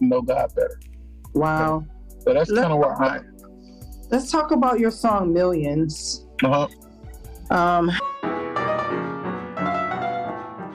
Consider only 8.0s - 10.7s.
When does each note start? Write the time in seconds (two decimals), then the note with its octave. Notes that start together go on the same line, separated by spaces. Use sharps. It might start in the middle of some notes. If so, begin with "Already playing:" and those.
Already playing: C#5
8.23 C3 E3 G#3 B3
8.56 B2 G3 A#3 D5
8.68 D#5
8.79 D5
8.90 C#3 F3 A#3
9.23 A#2 F#3 B3
9.57 F#2 D3 F#3 E5
9.66 F5
9.74 E5
9.91 B2 G3 B3 F#5
10.02 F5
10.13 F5
10.24 A2 E3 A3
10.58 D#3 G3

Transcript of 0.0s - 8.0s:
to know God better." Wow. So that's kind of where I. Let's talk about your song Millions. Uh-huh. Um,